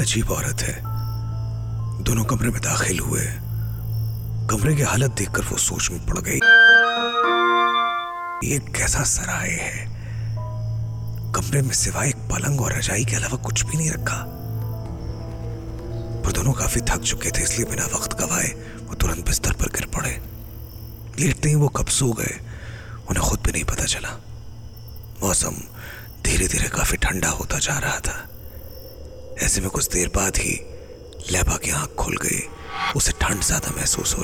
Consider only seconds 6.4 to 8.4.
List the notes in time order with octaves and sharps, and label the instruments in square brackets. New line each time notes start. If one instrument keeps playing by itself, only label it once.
[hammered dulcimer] A#3 [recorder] G6
[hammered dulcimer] A#3
[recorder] D#6
[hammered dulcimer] A#3
[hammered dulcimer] F4 [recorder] D6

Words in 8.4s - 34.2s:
ये कैसा सराय है? कमरे में सिवाय एक पलंग और रजाई के अलावा कुछ भी नहीं रखा। पर दोनों काफ़ी थक चुके थे, इसलिए बिना वक्त गवाए वो तुरंत बिस्तर पर गिर पड़े। लेटते ही वो कब सो गए। नहीं पता चला। मौसम धीरे धीरे काफ़ी ठंडा होता जा रहा था। ऐसे में कुछ देर बाद ही लैबा की आँख खुल गई। उसे ठंड ज़्यादा महसूस हो